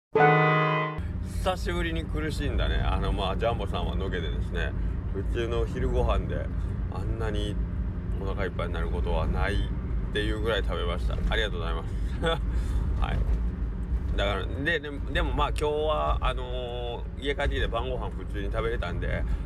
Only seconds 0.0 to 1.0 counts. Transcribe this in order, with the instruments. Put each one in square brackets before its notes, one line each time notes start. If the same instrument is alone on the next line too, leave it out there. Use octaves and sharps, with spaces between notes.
[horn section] F#2 G#3 B5 [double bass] D#3 [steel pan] A4 F#5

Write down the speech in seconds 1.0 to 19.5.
久しぶりに苦しいんだね。あのまあジャンボさんはのけでですね普通の昼ご飯であんなにお腹いっぱいになることはないっていうぐらい食べました。ありがとうございます。はい。だからででもまあ今日はあのー、家帰ってきて晩ご飯普通に食べれたんで